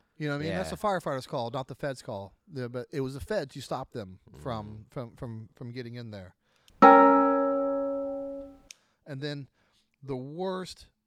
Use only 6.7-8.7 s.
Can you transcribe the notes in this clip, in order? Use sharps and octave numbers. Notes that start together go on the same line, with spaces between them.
C#4 A#4 G5 E6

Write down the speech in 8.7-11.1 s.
And then the worst,